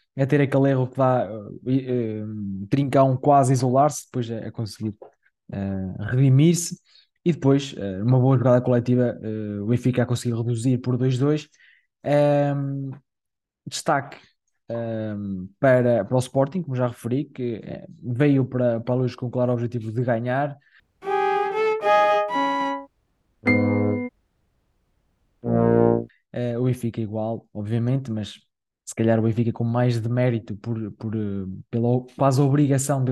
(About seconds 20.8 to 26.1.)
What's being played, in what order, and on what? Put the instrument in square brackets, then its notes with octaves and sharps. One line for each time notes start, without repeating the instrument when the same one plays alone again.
[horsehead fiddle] G4 G#4
A4
G#4 D#5
C#4 B5
[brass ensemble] G#2 [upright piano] B3 C7
[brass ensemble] A#1 A#2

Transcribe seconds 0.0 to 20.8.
a ter aquele erro que dá uh, Trincão quase isolar-se, depois a, a conseguir uh, redimir-se, e depois, uma boa jogada coletiva, o Benfica a conseguir reduzir por 2-2. Um, destaque um, para, para o Sporting, como já referi, que veio para, para a luz com o claro objetivo de ganhar.